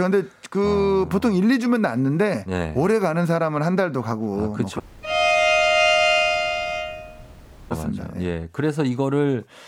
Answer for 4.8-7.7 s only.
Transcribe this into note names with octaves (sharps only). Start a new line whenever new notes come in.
D#5 F5